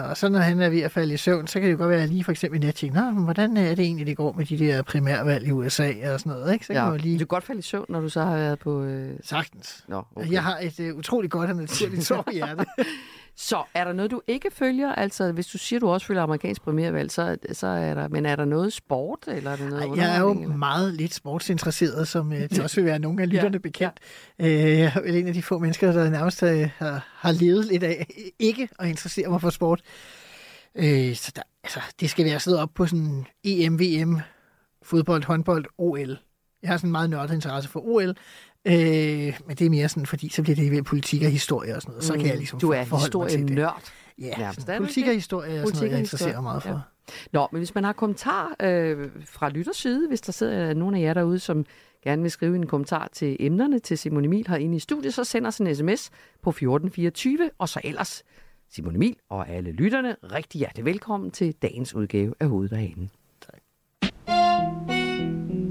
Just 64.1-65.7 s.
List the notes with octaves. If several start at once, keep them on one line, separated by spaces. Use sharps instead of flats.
G#3 F4 F5
E3
B3 F#4 F#5
E3
F#3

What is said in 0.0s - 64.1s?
Og så når han er ved at falde i søvn, så kan det jo godt være at lige for eksempel i nat tænker, "Nå, hvordan er det egentlig, det går med de der primærvalg i USA og sådan noget. Ikke? Så kan man jo Du lige kan godt falde i søvn, når du så har været på... Øh... sagtens. Nå, Okay. Jeg har et øh, utroligt godt og naturligt sovhjerte. Så er der noget, du ikke følger? Altså, hvis du siger, du også følger amerikansk premiervalg, så, så er der... Men er der noget sport, eller er der noget Ej, jeg er jo eller? meget lidt sportsinteresseret, som øh, det også vil være nogle af lytterne bekendt. Øh, jeg er vel en af de få mennesker, der nærmest øh, har, har levet lidt af ikke at interessere mig for sport. Øh, så der, altså, det skal være siddet op på sådan EM, VM, fodbold, håndbold, OL. Jeg har sådan en meget nørdet interesse for OL, øh, men det er mere sådan, fordi så bliver det ved politik og historie og sådan noget. Så kan jeg ligesom Mm. Du er forholde mig til det. historienørd. Ja, Nærmest. Er politik ikke og historie er sådan noget, og jeg interesserer mig meget for. ja. Nå, men hvis man har kommentar øh, fra lytterside, hvis der sidder nogen af jer derude, som gerne vil skrive en kommentar til emnerne til Simon Emil herinde i studiet, så send os en sms på 1424, og så ellers Simon Emil og alle lytterne rigtig hjertelig velkommen til dagens udgave af Hovedet og Hanen.